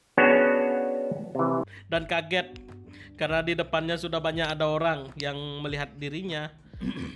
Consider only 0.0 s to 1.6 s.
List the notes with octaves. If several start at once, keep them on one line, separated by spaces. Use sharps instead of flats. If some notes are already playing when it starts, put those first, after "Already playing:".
B3 C#4 D4 F#4 G#4 C#5
C3 E3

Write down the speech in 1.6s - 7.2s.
dan kaget karena di depannya sudah banyak ada orang yang melihat dirinya.